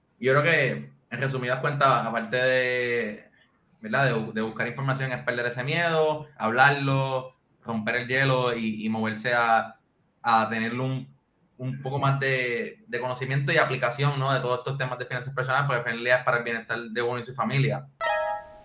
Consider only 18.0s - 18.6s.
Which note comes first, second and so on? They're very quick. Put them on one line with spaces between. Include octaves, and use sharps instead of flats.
E5 A#5 D#5 G#5